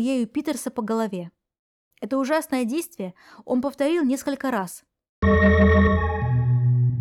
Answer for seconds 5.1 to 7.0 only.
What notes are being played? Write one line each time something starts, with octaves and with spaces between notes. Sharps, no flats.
E2 G3 A4 D#5 C#6 A#6
G#5
B2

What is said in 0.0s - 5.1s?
ею Питерса по голове. Это ужасное действие он повторил несколько раз,